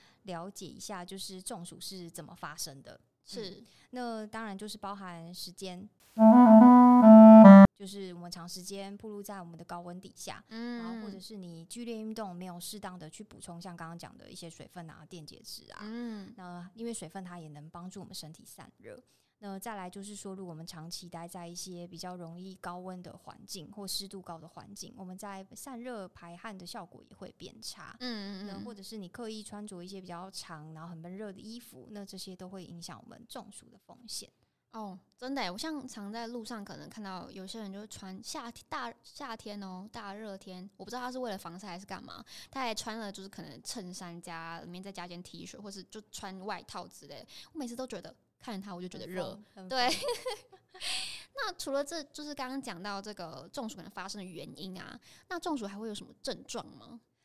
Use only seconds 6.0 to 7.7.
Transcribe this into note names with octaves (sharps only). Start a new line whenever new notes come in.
A3
B3
A3
B3
A3
G3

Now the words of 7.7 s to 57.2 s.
就是我们长时间暴露在我们的高温底下，嗯，然后或者是你剧烈运动没有适当的去补充，像刚刚讲的一些水分啊、电解质啊，嗯，那因为水分它也能帮助我们身体散热。那再来就是说，如果我们长期待在一些比较容易高温的环境或湿度高的环境，我们在散热排汗的效果也会变差，嗯嗯，那或者是你刻意穿着一些比较长然后很闷热的衣服，那这些都会影响我们中暑的风险。哦，真的，我像常在路上可能看到有些人就是穿夏天大夏天哦，大热天，我不知道他是为了防晒还是干嘛，他还穿了就是可能衬衫加里面再加件 T 恤，或是就穿外套之类的。我每次都觉得看着他我就觉得热，对。那除了这就是刚刚讲到这个中暑可能发生的原因啊，那中暑还会有什么症状吗？